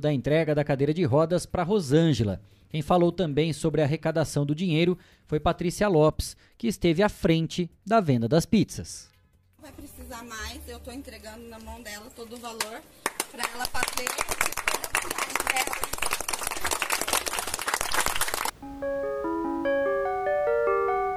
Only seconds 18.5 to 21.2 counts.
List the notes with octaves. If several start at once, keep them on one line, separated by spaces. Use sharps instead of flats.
C#4
C#5
G#4
E4
C#4
C#5
G4
F#5
D5
A#4
G4
F#5